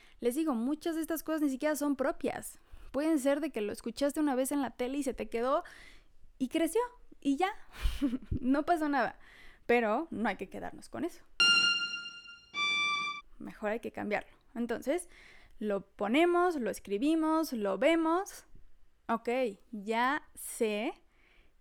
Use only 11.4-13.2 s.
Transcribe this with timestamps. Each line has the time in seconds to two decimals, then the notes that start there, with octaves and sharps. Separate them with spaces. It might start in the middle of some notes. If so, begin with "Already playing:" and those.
Already playing: F6
12.55 D6